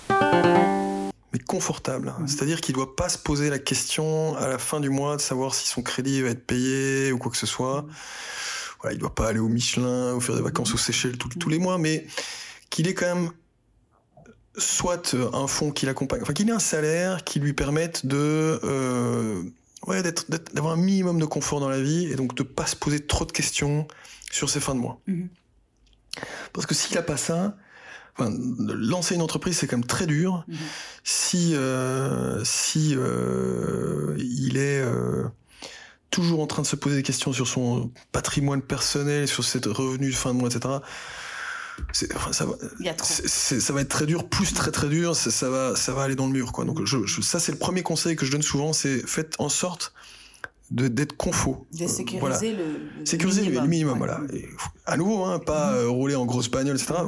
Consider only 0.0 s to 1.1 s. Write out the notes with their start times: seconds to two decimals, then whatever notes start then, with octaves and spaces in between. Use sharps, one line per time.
0.10 G4
0.21 D4
0.32 F3
0.44 F3
0.55 G3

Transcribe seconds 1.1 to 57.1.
mais confortable. Mhm. C'est-à-dire qu'il doit pas se poser la question à la fin du mois de savoir si son crédit va être payé ou quoi que ce soit. Mhm. Voilà, il doit pas aller au Michelin ou faire des vacances aux Seychelles tous les mois, mais qu'il ait quand même soit un fonds qui l'accompagne, enfin qu'il ait un salaire qui lui permette de euh, ouais d'être d'avoir un minimum de confort dans la vie et donc de pas se poser trop de questions sur ses fins de mois. Parce que s'il a pas ça, Enfin, lancer une entreprise, c'est quand même très dur. Mhm. Si euh, si euh, il est euh, toujours en train de se poser des questions sur son patrimoine personnel, sur ses revenus de fin de mois, etc. Enfin, ça va, ça va être très dur, plus très très dur, ça va, ça va aller dans le mur, quoi. Donc, je, je, ça c'est le premier conseil que je donne souvent, c'est faites en sorte d'être confo. De sécuriser le, sécuriser minimum. le minimum, voilà. Et, à nouveau, hein, pas euh, rouler en grosse bagnole, etc.